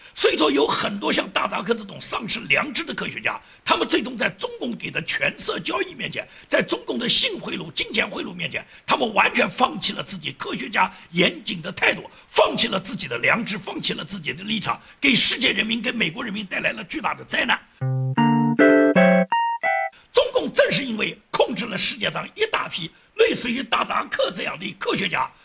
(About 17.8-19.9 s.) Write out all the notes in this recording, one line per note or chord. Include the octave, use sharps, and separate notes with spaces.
C3
D3 A#3 A#5
D4 G4 A4 C5 E5
F#3 C5 C#5 E5 G5
A#5
E5 F#5 G5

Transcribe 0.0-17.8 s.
所以说，有很多像大扎克这种丧失良知的科学家，他们最终在中共给的权色交易面前，在中共的性贿赂、金钱贿赂面前，他们完全放弃了自己科学家严谨的态度，放弃了自己的良知，放弃了自己的立场，给世界人民、给美国人民带来了巨大的灾难。